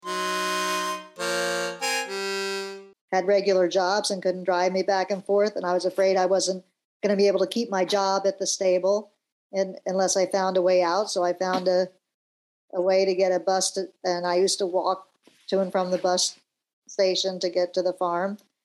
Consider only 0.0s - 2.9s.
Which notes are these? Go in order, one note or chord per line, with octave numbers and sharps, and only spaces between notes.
F#3 D#4 C6
F3 A#3 C#5
C4 A#4 G#5
G3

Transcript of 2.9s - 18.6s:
had regular jobs and couldn't drive me back and forth, and I was afraid I wasn't going to be able to keep my job at the stable, and unless I found a way out. So I found a a way to get a bus to, and I used to walk to and from the bus station to get to the farm.